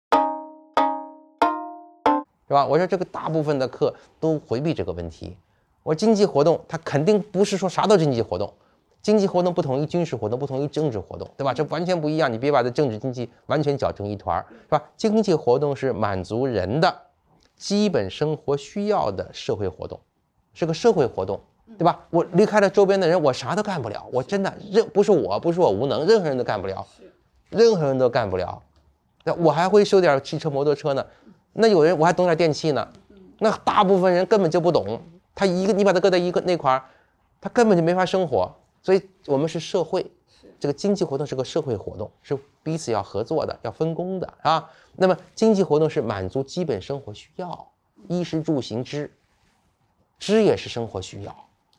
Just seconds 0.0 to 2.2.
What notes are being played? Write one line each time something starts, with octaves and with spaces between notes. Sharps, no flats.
C#4 D#4
C#4 D#4
D#4 F4
C4 D4